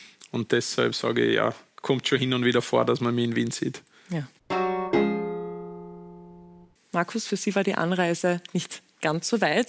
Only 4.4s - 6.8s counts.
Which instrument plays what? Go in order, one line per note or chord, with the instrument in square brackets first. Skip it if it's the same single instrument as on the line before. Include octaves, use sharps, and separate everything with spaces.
[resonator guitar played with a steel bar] F#3 G3 F#4
[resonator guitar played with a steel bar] F3 G#4 [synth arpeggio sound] G#3 C#4 F4